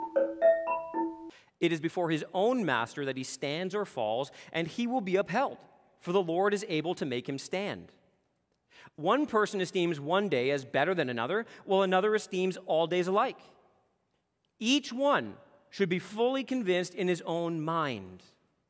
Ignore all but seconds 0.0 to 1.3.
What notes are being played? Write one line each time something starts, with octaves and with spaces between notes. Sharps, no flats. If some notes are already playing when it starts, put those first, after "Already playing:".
Already playing: E4
C#5
E5
B5
E4